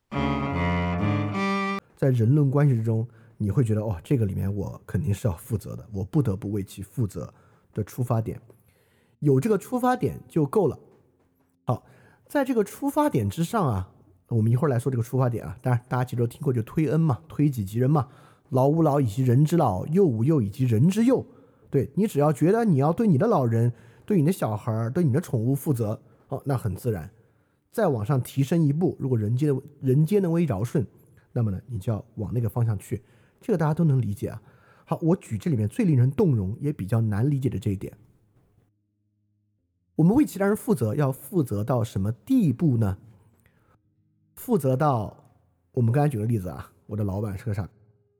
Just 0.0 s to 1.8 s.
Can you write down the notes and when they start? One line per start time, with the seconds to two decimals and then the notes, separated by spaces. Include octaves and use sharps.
0.12 D2 C#3
0.50 F2
0.99 G#2 D3
1.32 G3 G4